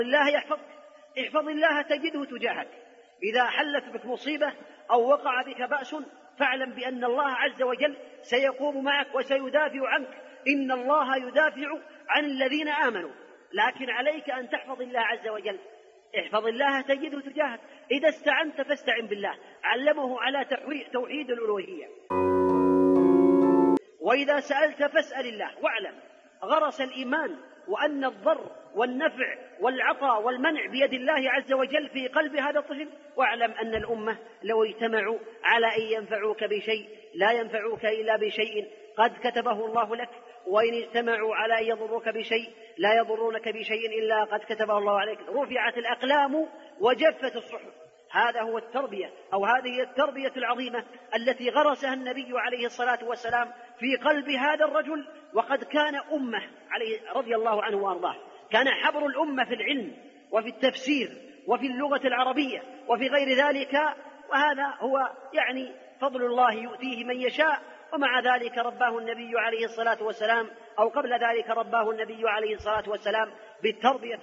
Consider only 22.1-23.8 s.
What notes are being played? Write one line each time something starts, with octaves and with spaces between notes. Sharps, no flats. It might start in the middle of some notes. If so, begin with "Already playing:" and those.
Already playing: F#2 B4
F#2
F3 C#5
F3 A4